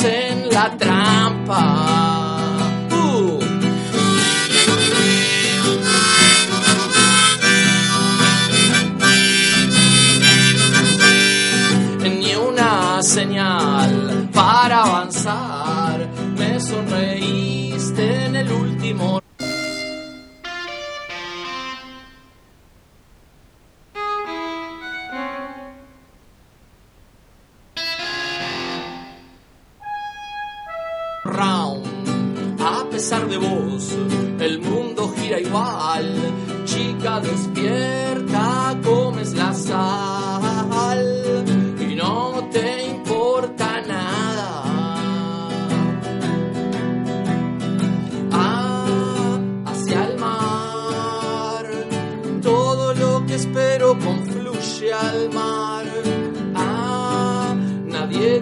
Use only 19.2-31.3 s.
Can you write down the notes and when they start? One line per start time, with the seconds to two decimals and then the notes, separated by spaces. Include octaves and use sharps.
19.40 C3 D#4 F5
20.45 F4
20.68 D5
21.10 F3
21.45 C4
23.94 G#4
24.26 E4
24.81 F#5
25.11 C4 C#4
27.77 E4
27.99 F4 G#4
28.40 F2 C3
29.82 G#5
30.68 E5